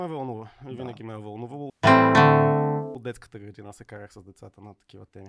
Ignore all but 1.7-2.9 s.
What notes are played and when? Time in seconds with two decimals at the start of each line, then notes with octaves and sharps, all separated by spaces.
1.83 A2 E3 G3 C4
2.15 D3 A3